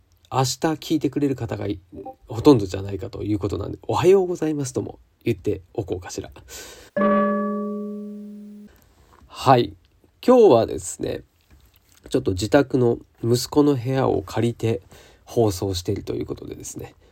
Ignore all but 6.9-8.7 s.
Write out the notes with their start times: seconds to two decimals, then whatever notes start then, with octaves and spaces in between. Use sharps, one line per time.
6.97 F#3 G#3 G#4 D5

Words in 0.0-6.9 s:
明日聞いてくれる方がほとんどじゃないかということなんで、おはようございますとも言っておこうかしら。